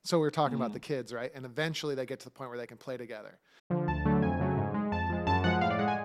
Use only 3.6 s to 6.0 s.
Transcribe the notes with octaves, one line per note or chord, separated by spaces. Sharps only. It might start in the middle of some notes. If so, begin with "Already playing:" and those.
D3 F3
D2 A5
D3 F#3 A3
F2 G#5
C#3 F#3 A3
G#2
G#3
F2 A5
F3 G#3
F#2 A5
F3 G#3 F#5
A2 F5
D5
G#3 F#5
G#5